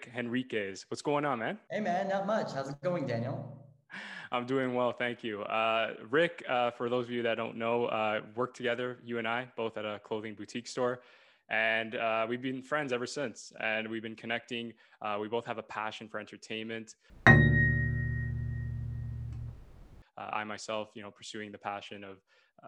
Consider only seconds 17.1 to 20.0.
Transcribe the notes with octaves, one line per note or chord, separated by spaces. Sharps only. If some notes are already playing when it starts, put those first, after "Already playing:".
D2 A#2 A#6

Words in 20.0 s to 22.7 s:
Uh, I myself, you know, pursuing the passion of